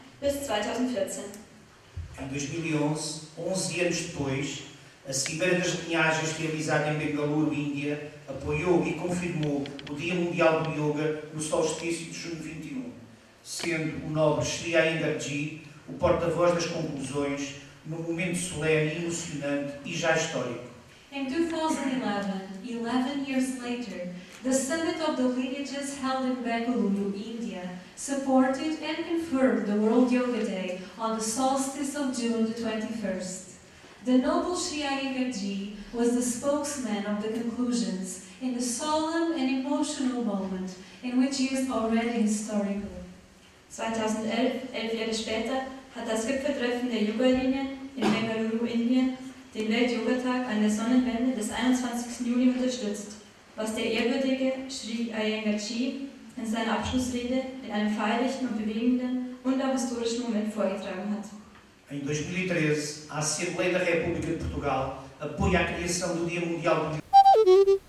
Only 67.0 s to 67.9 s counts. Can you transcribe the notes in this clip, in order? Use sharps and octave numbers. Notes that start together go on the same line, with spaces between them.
G5
G5
A4
F#4
G4
G4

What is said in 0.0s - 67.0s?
bis 2014. Em 2011, 11 anos depois, a Cimeira das Linhagens, realizada em Bengaluru, Índia, apoiou e confirmou o Dia Mundial do Yoga no solstício de junho 21, sendo o nobre Sri Iyengarji o porta-voz das conclusões num momento solene emocionante e já histórico. In 2011, 11 years later, the summit of the lineages held in Bengaluru, India, supported and confirmed the World Yoga Day on the solstice of June the 21st. The noble Sri Iyengarji was the spokesman of the conclusions in the solemn and emotional moment in which he is already historical. 2011, elf Jahre später, hat das Gipfeltreffen der Yoga-Linien in Bengaluru, Indien, den Welt-Yoga-Tag an der Sonnenwende des 21. Juli unterstützt, was der ehrwürdige Sri Iyengarji in seiner Abschlussrede in einem feierlichen und bewegenden und auch historischen Moment vorgetragen hat. Em 2013, a Assembleia da República de Portugal apoia a criação do Dia Mundial do